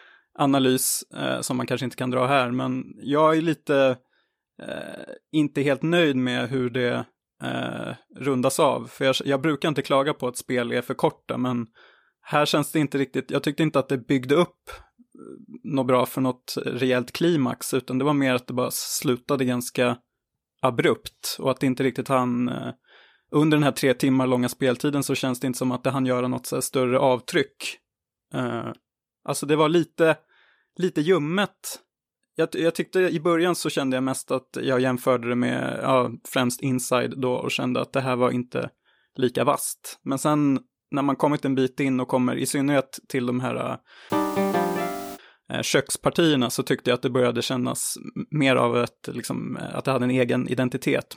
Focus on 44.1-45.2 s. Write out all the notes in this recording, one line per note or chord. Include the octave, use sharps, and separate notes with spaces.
G3 D4 D#4
G3
F3 G3 B3
D5 E5 F5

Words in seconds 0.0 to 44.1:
analys eh, som man kanske inte kan dra här, men jag är lite eh, inte helt nöjd med hur det eh, rundas av. För jag, jag, brukar inte klaga på att spel är för korta, men här känns det inte riktigt, jag tyckte inte att det byggde upp något bra för något rejält klimax, utan det var mer att det bara slutade ganska abrupt och att det inte riktigt han eh, under den här tre timmar långa speltiden så känns det inte som att det hann göra något så större avtryck. Uh, alltså det var lite, lite ljummet. Jag, jag, tyckte i början så kände jag mest att jag jämförde det med, ja, främst Inside då och kände att det här var inte lika vast. Men sen när man kommit en bit in och kommer i synnerhet till de här eh,